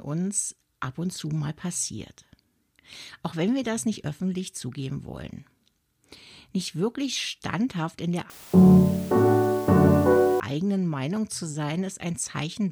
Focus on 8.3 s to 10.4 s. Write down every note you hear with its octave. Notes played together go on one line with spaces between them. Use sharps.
F#2 D3 F#3 A3
A2 A3 D4 F#4
F#2 D3 F#3 A3 D4 F#4
D4
F#4 B4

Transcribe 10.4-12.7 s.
eigenen Meinung zu sein, ist ein Zeichen